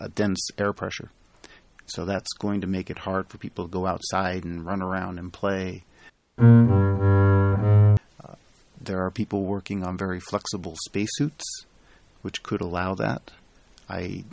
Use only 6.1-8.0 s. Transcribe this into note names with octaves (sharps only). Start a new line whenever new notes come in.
A#2
G2
G2
G#2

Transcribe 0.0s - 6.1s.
a dense air pressure. So that's going to make it hard for people to go outside and run around and play.